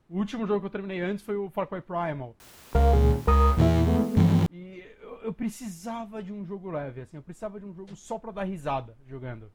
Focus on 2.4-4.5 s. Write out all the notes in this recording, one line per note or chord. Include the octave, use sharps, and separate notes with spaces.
C#2 A#4 F5
A#2 D#3 G#4
C#2 A#4 A#5 D#6
E2 A#2 E3 E4
G#3 A3 B3
G2 E3 F3